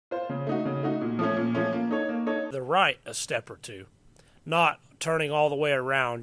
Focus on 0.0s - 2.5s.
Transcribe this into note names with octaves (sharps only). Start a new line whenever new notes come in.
F4 C5
C#3
A3 D#4 F#4
C#3
A3 D#4 F#4
A#2
F3 A3 C#4
A#2
F3 A3 C#4
A#3
D#4 A4 C#5
A#3
D#4 A4 C#5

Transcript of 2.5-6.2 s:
the right a step or two, not turning all the way around,